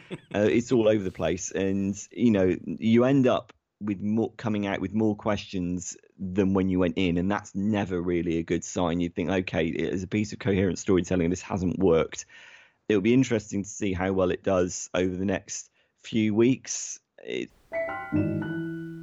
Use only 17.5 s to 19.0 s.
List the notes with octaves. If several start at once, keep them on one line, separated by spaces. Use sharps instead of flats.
E5 B6 C#7
G5 C6 F6 F#6
G#2 D#3 E3 F#4 D5 E7
E3 F#6